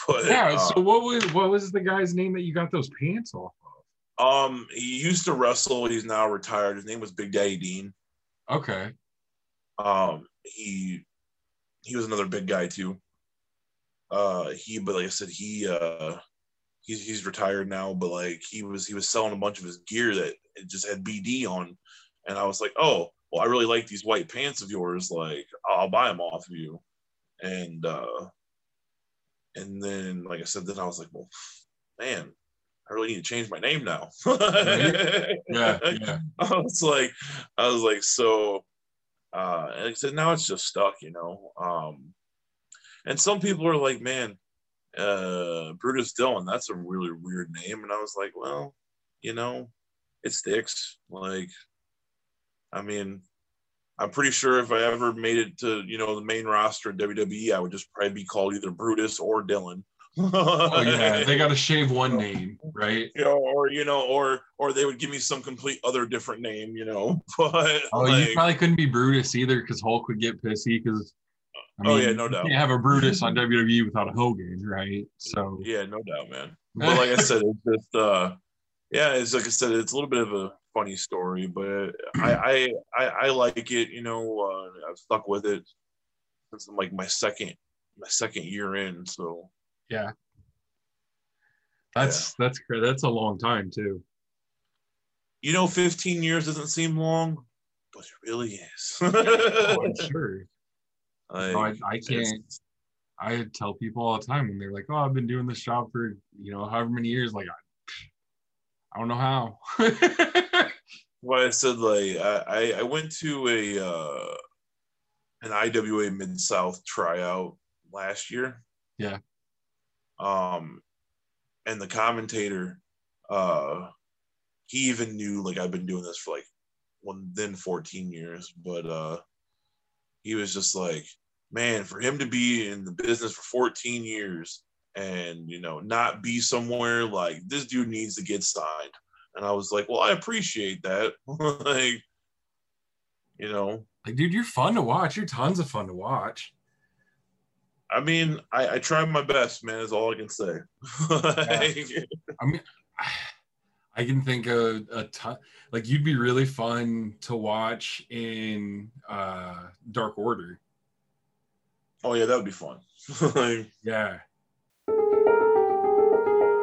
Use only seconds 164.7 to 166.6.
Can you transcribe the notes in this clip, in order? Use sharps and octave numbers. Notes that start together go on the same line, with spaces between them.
A4
G#4
A4
A#4
A4
G4
G4
G#4
A4
A#4
G#4
A#4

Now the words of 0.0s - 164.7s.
But yeah, uh, so what was what was the guy's name that you got those pants off of? um, he used to wrestle. He's now retired. His name was Big Daddy Dean. Okay. Um, he he was another big guy too. Uh, he, but like I said, he uh, he's he's retired now. But like he was he was selling a bunch of his gear that it just had BD on, and I was like, oh, well, I really like these white pants of yours. Like, I'll buy them off of you. And uh, and then like I said, then I was like, well, man, I really need to change my name now. Yeah, yeah. I was like, I was like, so, uh, said, now it's just stuck, you know. Um, and some people are like, man, uh, Brutus Dillon, that's a really weird name. And I was like, well, you know, it sticks. Like, I mean, I'm pretty sure if I ever made it to, you know, the main roster of WWE, I would just probably be called either Brutus or Dillon. Oh yeah, they got to shave one name, right? you know, or you know, or or they would give me some complete other different name, you know. But Oh, like, you probably couldn't be Brutus either because Hulk would get pissy because. Oh, yeah, no doubt. You have a Brutus on WWE without a Hogan, right? So yeah, no doubt, man. But like I said, it's just uh yeah, it's like I said, it's a little bit of a funny story, but I I I, I like it, you know, uh, I've stuck with it since I'm like my second my second year in, so yeah, that's that's. That's a long time too. you know 15 years doesn't seem long, but it really is. Oh, I'm sure. Like, No, I, I can't. I tell people all the time when they're like, "Oh, I've been doing this job for you know however many years." Like, I, I don't know how. Well, I said like I, I- I went to a uh, an IWA Mid South tryout last year. Yeah. Um, and the commentator, uh, he even knew like I've been doing this for like one then 14 years, but uh, he was just like, man, for him to be in the business for 14 years and you know not be somewhere like this dude needs to get signed. And I was like, well, I appreciate that. like, you know, like, dude, you're fun to watch. You're tons of fun to watch. I mean, I, I try my best, man. Is all I can say. I mean, I can think of a ton. Like, you'd be really fun to watch in uh, Dark Order. Oh yeah, that would be fun. like, yeah,